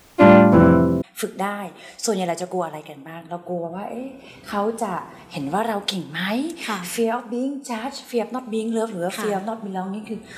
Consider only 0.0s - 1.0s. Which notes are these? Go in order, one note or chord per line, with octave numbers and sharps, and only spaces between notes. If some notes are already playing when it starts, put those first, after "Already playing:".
A2 G3 D4 F4
F2 C3 E3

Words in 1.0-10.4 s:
ฝึกได้ส่วนใหญ่เราจะกลัวอะไรกันบ้าง เรากลัวว่า เอ๊ะเขาจะเห็นว่าเราเก่งไหม ค่ะ fear of being judged fear of not being loved หรือว่าค่ะ fear of not belonging นี่คือ